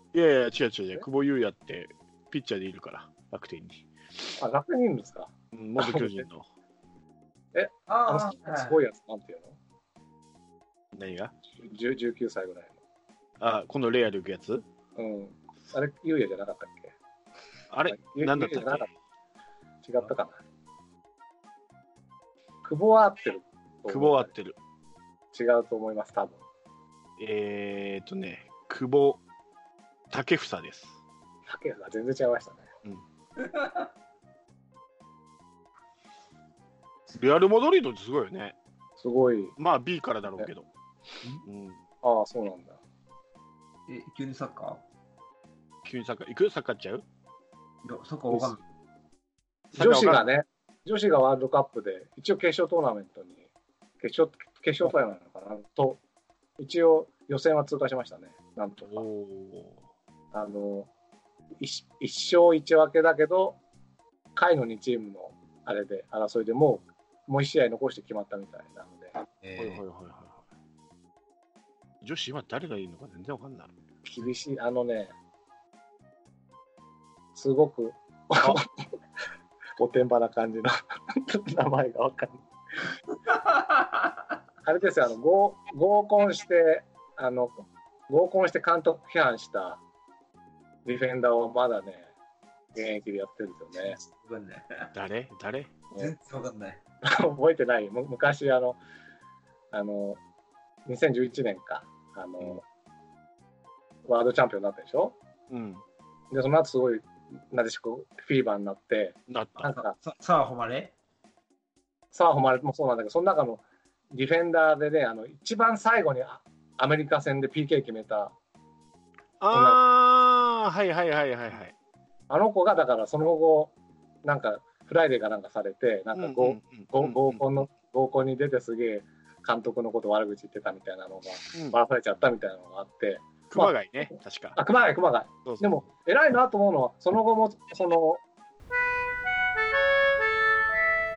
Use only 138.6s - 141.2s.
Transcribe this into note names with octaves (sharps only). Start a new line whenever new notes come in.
B4
F#5
A4
C#5
A4
E5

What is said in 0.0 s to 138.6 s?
いやいや、違う違う違う。久保ゆうやってピッチャーでいるから、楽天に。あ、楽天にいるんですか？うん元巨人の。あの、ああ、すごいやつ、なんていうの？何が？10 ?19 歳ぐらい あ、今度レアル行くやつ？の。うん。あれ、ゆうやじゃなかったっけ？あれゆ何だったっけ？違ったかな？久保は合ってる。久保は合ってる。違うと思います、多分。えーっとね、久保建英です。竹内が全然違いましたね。レアル・モドリードってすごいよね。すごい。まあ B からだろうけど。うん、ああ、そうなんだ。え、急にサッカ急にサッカー、行く？サッカーっちゃう？ーいや、サッカーわかんない。女子がね、女子がワールドカップで、一応決勝トーナメントに、決勝、決勝トーナメントかな？と、一応予選は通過しましたね。なんとか。おおあの、一一勝一分けだけど、下位の2チームの あれで、争いでも う、もう1試合残して決まったみたいなので、はいはいはいはいは い。女子今誰がいるのか全然わかんない。厳しい、あのね、すごく、おてんばな感じの名前がわかんない。あれですよ、あの合合コンして、あの合コンして監督批判したディフェンダーをまだね、現役でやってるんですよね。わかんない。誰？誰？全然わかんない。覚えてないむ昔あのあの 2011年かあの、ワールドチャンピオンになったでしょ？うん。でその後すごいなでしこフィーバーになってなった。なんかささあ、誉れ？さあ誉れもそうなんだけどその中のディフェンダーでねあの一番最後にあ アメリカ戦で PK 決めた ああ、はいはいはいはいはい。あの子がだからその後なんかフライデーかなんかされてなんか合,、コンの合コンに出てすげえ監督のこと悪口言ってたみたいなのがうんばらされちゃったみたいなのがあって熊谷ね、確か。あ熊谷熊谷でも、偉いなと思うのは、その後も、その、